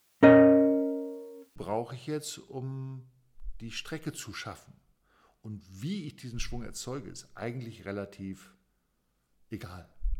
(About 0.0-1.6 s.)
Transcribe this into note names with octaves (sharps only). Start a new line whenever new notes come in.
C#4 A#4 D#5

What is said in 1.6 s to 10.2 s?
brauche ich jetzt, um die Strecke zu schaffen. Und wie ich diesen Schwung erzeuge, ist eigentlich relativ egal.